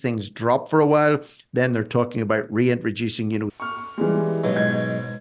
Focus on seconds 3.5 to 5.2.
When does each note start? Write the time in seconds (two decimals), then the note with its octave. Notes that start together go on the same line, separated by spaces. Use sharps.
3.60 C#6 F6
3.98 E3 G3 G#3
4.44 G#2 B2 F#3
4.56 G#6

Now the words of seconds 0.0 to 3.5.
things drop for a while. Then they're talking about reintroducing, you know,